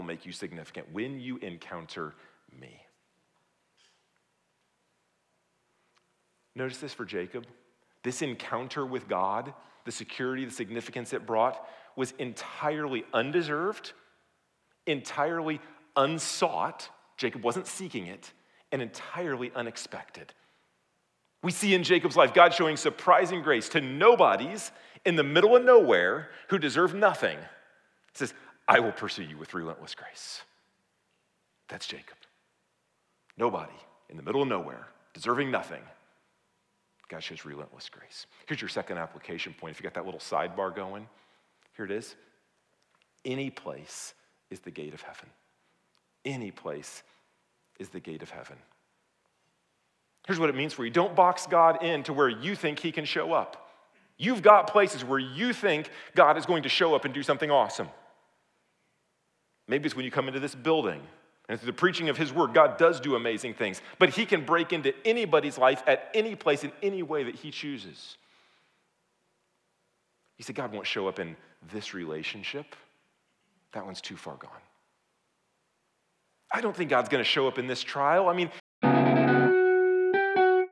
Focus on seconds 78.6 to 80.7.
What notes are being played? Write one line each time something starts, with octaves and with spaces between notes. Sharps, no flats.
C#3 F#3 B3
E4
E4
E4
F#4
G4
F#4